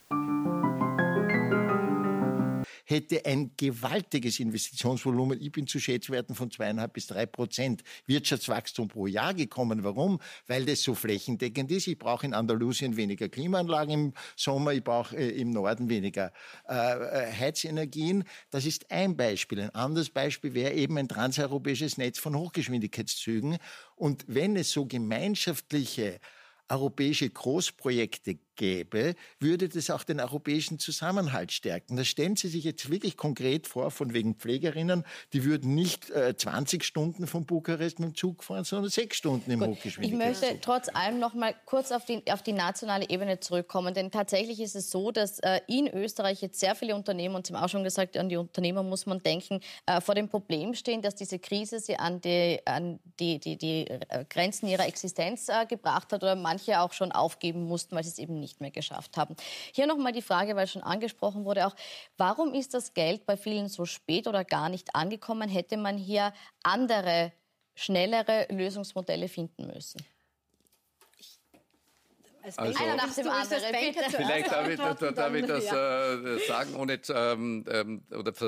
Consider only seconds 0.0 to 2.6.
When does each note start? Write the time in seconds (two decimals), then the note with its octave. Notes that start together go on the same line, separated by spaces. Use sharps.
0.11 D3 D6
0.28 D3
0.45 F3
0.63 C3 B5
0.81 C3 C6
0.99 F3 G#6
1.16 G#3
1.29 C7
1.34 B2 B6
1.51 G#3 F6
1.69 G3 D#6
1.86 D3
2.04 G3
2.21 C3
2.39 C3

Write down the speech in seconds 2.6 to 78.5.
hätte ein gewaltiges Investitionsvolumen, ich bin zu Schätzwerten von zweieinhalb bis drei Prozent Wirtschaftswachstum pro Jahr gekommen. Warum? Weil das so flächendeckend ist. Ich brauche in Andalusien weniger Klimaanlagen im Sommer, ich brauche äh, im Norden weniger äh, äh Heizenergien. Das ist ein Beispiel. Ein anderes Beispiel wäre eben ein transeuropäisches Netz von von Hochgeschwindigkeitszügen. Und wenn es so gemeinschaftliche europäische Großprojekte gäbe, würde das auch den europäischen Zusammenhalt stärken. Da stellen Sie sich jetzt wirklich konkret vor, von wegen Pflegerinnen, die würden nicht äh, 20 Stunden von Bukarest mit dem Zug fahren, sondern sechs Stunden im Hochgeschwindigkeitszug. Ich möchte trotz allem noch mal kurz auf die, auf die nationale Ebene zurückkommen, denn tatsächlich ist es so, dass äh, in Österreich jetzt sehr viele Unternehmen, und Sie haben auch schon gesagt, an die Unternehmer muss man denken, äh, vor dem Problem stehen, dass diese Krise sie an die, an die, die, die äh, Grenzen ihrer Existenz äh, gebracht hat oder manche auch schon aufgeben mussten, weil sie es eben nicht nicht mehr geschafft haben. Hier nochmal die Frage, weil schon angesprochen wurde auch, warum ist das Geld bei vielen so spät oder gar nicht angekommen? Hätte man hier andere, schnellere Lösungsmodelle finden müssen? Also, Einer nach dem anderen. Vielleicht darf ich, das, darf ich das äh, sagen, ohne ähm, ähm, oder